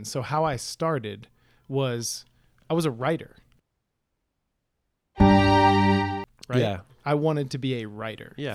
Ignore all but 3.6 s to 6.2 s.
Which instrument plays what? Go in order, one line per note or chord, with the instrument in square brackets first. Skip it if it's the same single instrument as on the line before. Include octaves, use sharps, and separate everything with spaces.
[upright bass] G2 [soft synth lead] G3 [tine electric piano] D4 [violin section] G4 A#5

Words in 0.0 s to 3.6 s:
So how I started was, I was a writer.